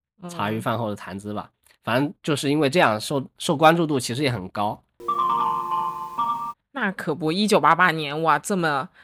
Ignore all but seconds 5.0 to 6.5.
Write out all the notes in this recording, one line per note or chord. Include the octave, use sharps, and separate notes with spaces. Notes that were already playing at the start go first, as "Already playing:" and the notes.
Already playing: F4 A#4
D6
C6
A#5 D6
A5 C6
A5 C6
A#5 D6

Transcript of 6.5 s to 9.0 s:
那可不，一九八八年哇，这么